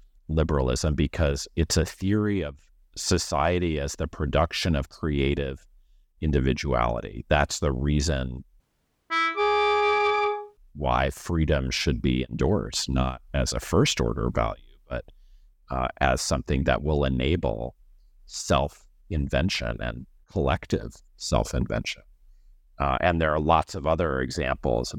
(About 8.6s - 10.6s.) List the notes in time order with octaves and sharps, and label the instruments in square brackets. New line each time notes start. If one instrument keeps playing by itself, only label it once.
[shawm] E4
[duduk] G#4 [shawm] D6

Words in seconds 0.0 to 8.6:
liberalism because it's a theory of society as the production of creative individuality. That's the reason